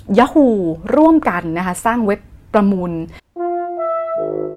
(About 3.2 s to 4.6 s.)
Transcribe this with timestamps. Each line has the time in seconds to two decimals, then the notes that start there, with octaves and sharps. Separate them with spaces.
3.37 F4
3.78 E5
4.16 G#1